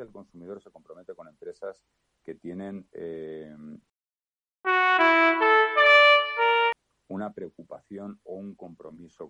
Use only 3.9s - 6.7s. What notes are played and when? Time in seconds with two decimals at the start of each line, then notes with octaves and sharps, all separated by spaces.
4.66 F#4
4.99 E4
5.41 A4
5.77 D5
6.38 A#4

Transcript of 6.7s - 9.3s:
una preocupación o un compromiso